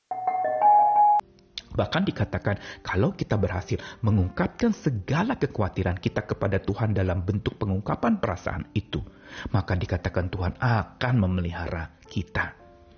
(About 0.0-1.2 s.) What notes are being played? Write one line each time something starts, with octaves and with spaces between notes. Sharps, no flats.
F#5
F#5
D#5
G#5
F5
G#5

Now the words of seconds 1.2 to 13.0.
Bahkan dikatakan kalau kita berhasil mengungkapkan segala kekhawatiran kita kepada Tuhan dalam bentuk pengungkapan perasaan itu, maka dikatakan Tuhan akan memelihara kita.